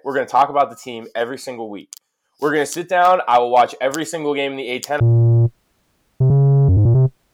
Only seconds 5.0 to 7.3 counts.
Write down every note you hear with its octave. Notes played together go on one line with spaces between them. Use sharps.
A#2
C3
C#3
F#2
G#2
A#2
C3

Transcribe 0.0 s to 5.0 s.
We're going to talk about the team every single week. We're going to sit down. I will watch every single game in the A10.